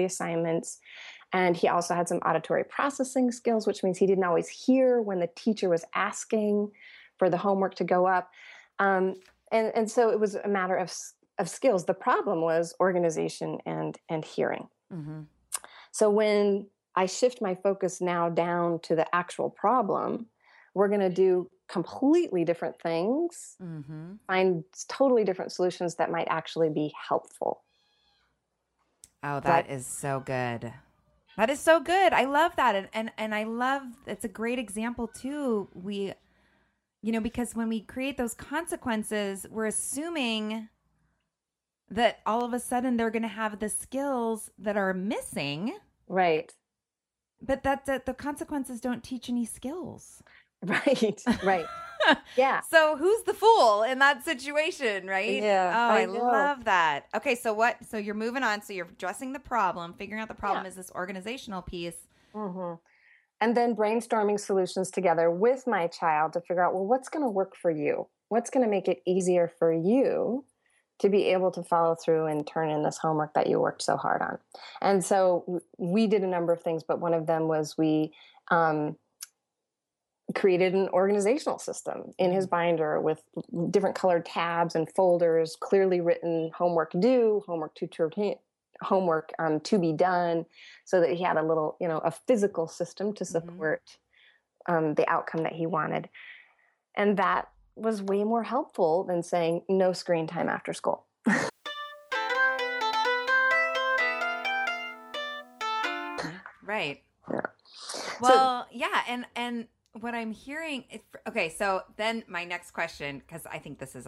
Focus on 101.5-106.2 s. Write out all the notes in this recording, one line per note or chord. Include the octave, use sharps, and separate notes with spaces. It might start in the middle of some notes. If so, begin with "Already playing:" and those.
D5
C4 E4 A4 C5
B4
C5
B4
A4
A4
B4
C5
E5
C5
B3 E4 A4 E5
F5
G5
F5
D5
A4
D4 F4 A4 B4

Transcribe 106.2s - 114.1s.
Right. Yeah. Well, yeah, and and what I'm hearing is, okay, so then my next question cuz I think this is